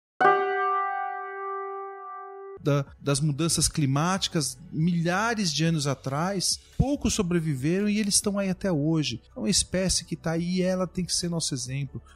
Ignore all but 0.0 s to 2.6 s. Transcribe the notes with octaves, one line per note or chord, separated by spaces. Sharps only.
G4 F#5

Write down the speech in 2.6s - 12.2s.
das mudanças climáticas, milhares de anos atrás, poucos sobreviveram e eles estão aí até hoje. É uma espécie que está aí e ela tem que ser nosso exemplo.